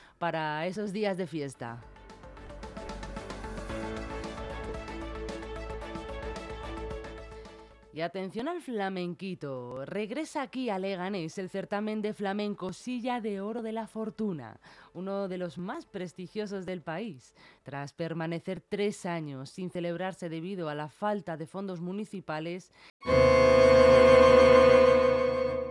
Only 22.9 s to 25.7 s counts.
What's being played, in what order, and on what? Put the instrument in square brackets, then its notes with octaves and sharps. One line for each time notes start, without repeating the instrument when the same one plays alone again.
[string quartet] D#2 C3 B3 C5 C#6